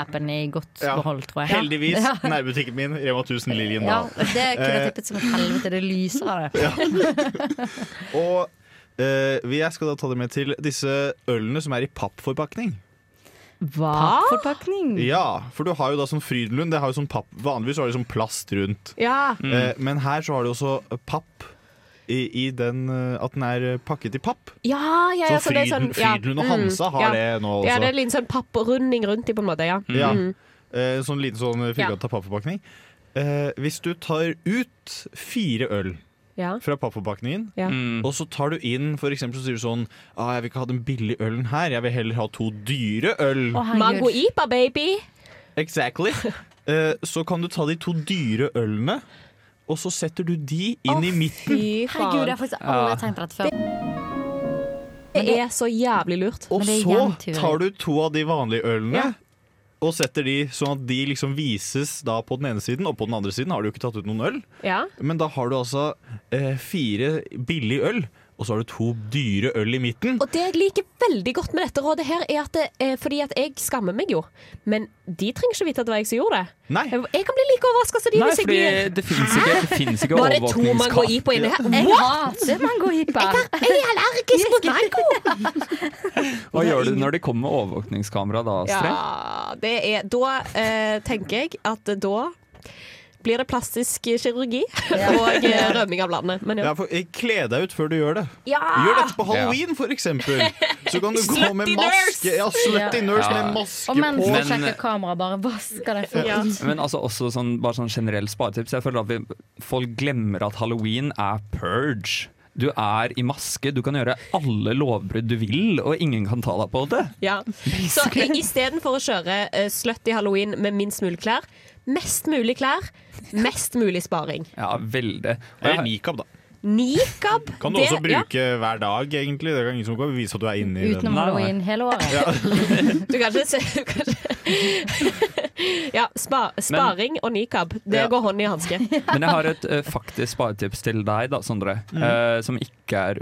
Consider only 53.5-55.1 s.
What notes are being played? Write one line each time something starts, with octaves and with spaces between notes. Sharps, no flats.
A#2 G#3 D#4 D#5
F5
F2 D#3 A#3 D#4 D#5
C#5
C#3 F3 C#4 F4
D#3 A#3 F4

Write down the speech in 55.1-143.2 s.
men Det er så jævlig lurt. Og Men det er så tar du to av de vanlige ølene Ja. og setter de sånn at de liksom vises da på den ene siden, og på den andre siden har du jo ikke tatt ut noen øl. Ja. Men da har du altså eh, fire billige øl, og så har du to dyre øl i midten. Og det jeg liker veldig godt med dette rådet her, er at det, eh, fordi at jeg skammer meg jo. Men de trenger ikke vite at det var jeg som gjorde det. Nei. Jeg, jeg kan bli like overraska som de Nei, hvis jeg fordi blir det finnes ikke, det finnes ikke Var det to Mango overvåkningskamera. Ipa inni her? Jeg hater Mango Ipa. Jeg er allergisk mot mango! Hva gjør du når de kommer med overvåkningskamera da, Astrid? Ja, det er Da eh, tenker jeg at da blir det plastisk kirurgi og eh, rømming av landet. Men Ja, ja. for eh, Kle deg ut før du gjør det. Ja! Gjør dette på halloween, for eksempel. Så kan du gå med maske. Ja, slutty Ja. nurse Ja. med maske på. Og mens du sjekker kameraet, bare vasker deg for Ja. Men altså også sånn, bare sånn generell sparetips. Jeg føler at vi, folk glemmer at halloween er purge. Du er i maske, du kan gjøre alle lovbrudd du vil, og ingen kan ta deg på det. Ja. Så istedenfor å kjøre uh, slutty halloween med minst mulig klær, mest mulig klær, mest mulig sparing. Ja, veldig. Og Eller jeg, nikab, da. Nikab Kan du det- også bruke hver dag, egentlig. Det kan ingen som kan vise at du er inne i Utenom den. halloween hele året. Ja. Du kan ikke se. Ja, spa, sparing og nikab, det Ja. går hånd i hanske. men jeg har et uh, faktisk sparetips til deg, da, Sondre, eh, som ikke er